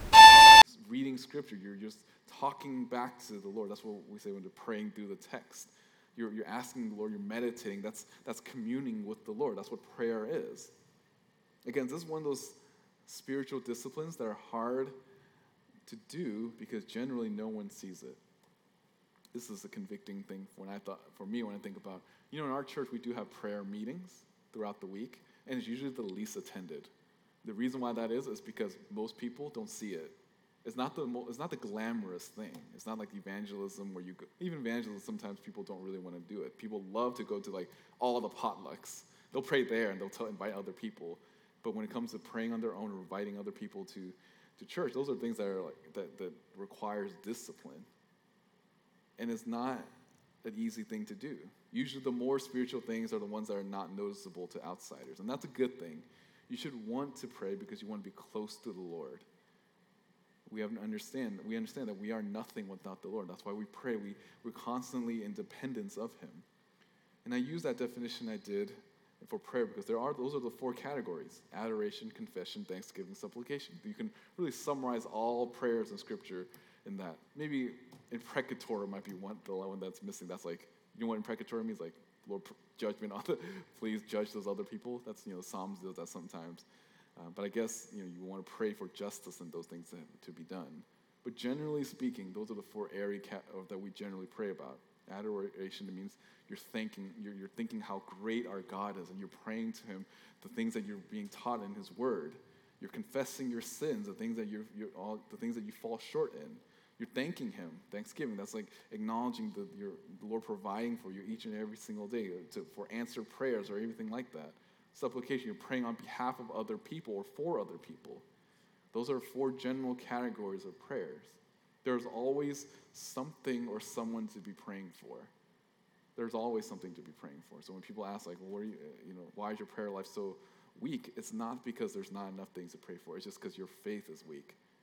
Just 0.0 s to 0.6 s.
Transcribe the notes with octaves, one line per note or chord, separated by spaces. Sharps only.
A5